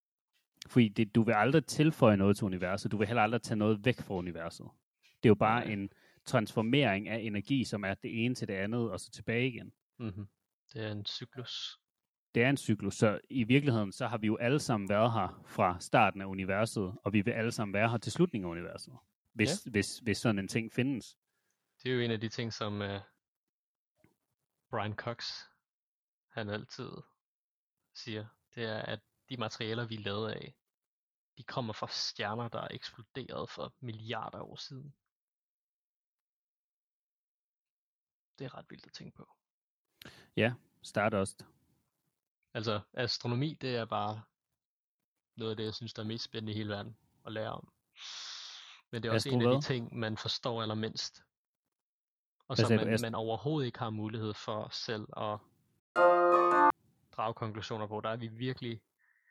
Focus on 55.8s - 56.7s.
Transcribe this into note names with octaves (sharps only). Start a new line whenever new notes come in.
F3 D#5 F5
D5 C#6 D#6
D4 C5 D#5